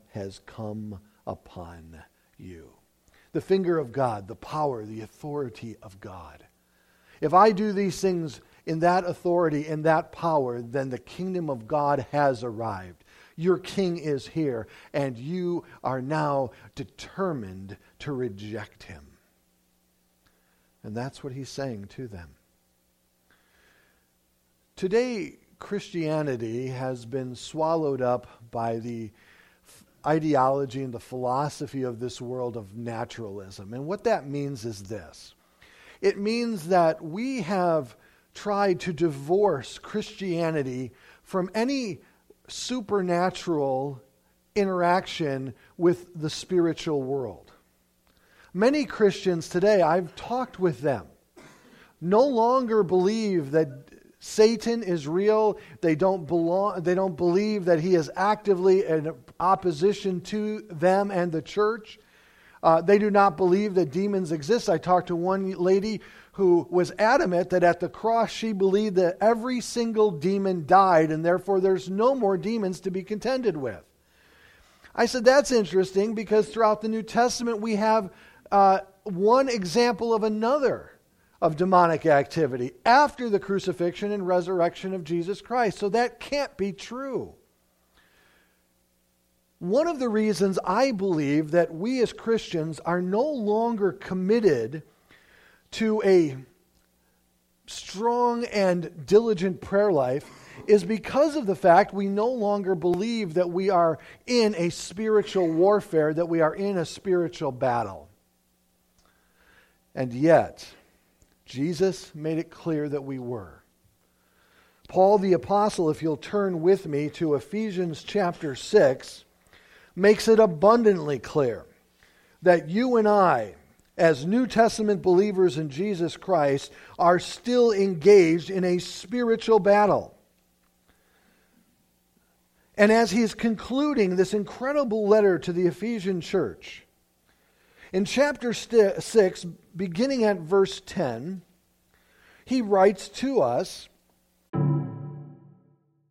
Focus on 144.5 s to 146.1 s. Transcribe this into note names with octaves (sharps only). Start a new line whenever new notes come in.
A#2 D3 F#3 C4 E4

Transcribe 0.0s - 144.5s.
has come upon you. The finger of God, the power, the authority of God. If I do these things in that authority, in that power, then the kingdom of God has arrived. Your king is here, and you are now determined to reject him. And that's what he's saying to them. Today, Christianity has been swallowed up by the ideology and the philosophy of this world of naturalism. And what that means is this it means that we have tried to divorce Christianity from any supernatural interaction with the spiritual world. Many Christians today, I've talked with them, no longer believe that Satan is real. They don't belong they don't believe that he is actively in opposition to them and the church. Uh, they do not believe that demons exist. I talked to one lady who was adamant that at the cross she believed that every single demon died and therefore there's no more demons to be contended with. I said, that's interesting because throughout the New Testament we have uh, one example of another of demonic activity after the crucifixion and resurrection of Jesus Christ. So that can't be true. One of the reasons I believe that we as Christians are no longer committed to a strong and diligent prayer life is because of the fact we no longer believe that we are in a spiritual warfare, that we are in a spiritual battle. And yet, Jesus made it clear that we were. Paul the Apostle, if you'll turn with me to Ephesians chapter 6, makes it abundantly clear that you and I, as New Testament believers in Jesus Christ, are still engaged in a spiritual battle. And as he's concluding this incredible letter to the Ephesian church, in chapter 6, beginning at verse 10, he writes to us,